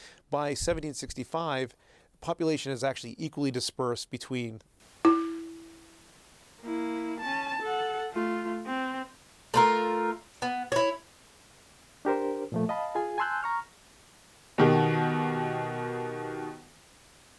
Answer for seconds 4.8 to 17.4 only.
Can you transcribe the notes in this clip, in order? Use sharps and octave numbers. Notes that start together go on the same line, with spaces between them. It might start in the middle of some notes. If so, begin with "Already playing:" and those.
E4
A#3 E4
C#4 A5
A4 F#5
A3 F4
C4
A3 F4 A#4
B3
E4 C#5
D4 G4 A#4 C5
A#2 F3 A3
D#5 F5 A5 B5
F4 G#4 G#5
G#5 A5 C6 E6 F#6 G6
A#5 C#6 F6
B2 D#3 G4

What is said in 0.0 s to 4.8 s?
by 1765, population is actually equally dispersed between